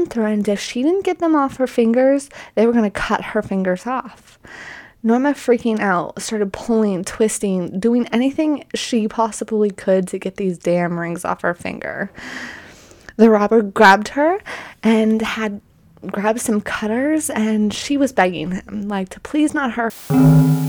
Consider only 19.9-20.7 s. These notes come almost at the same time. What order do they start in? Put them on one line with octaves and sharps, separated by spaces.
D3 C4 D#3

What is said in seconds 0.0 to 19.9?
threatened if she didn't get them off her fingers, they were going to cut her fingers off. Norma, freaking out, started pulling, twisting, doing anything she possibly could to get these damn rings off her finger. The robber grabbed her and had grabbed some cutters and she was begging him like to please not hurt